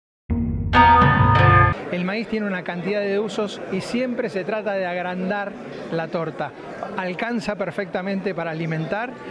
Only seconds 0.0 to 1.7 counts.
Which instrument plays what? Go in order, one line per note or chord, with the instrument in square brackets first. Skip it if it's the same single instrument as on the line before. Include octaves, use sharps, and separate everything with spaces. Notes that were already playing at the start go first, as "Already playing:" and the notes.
[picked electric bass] G1 E2 A#3
[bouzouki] F3 B3 A#5
[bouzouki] A2 [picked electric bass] C#3 G3
[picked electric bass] C2 G2 B2
[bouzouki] D3 F3